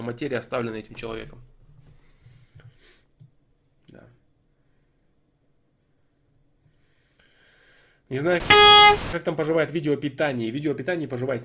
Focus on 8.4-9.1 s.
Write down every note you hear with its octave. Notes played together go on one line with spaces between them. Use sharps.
G#4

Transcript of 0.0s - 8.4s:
материи оставлено этим человеком. Да. Не знаю,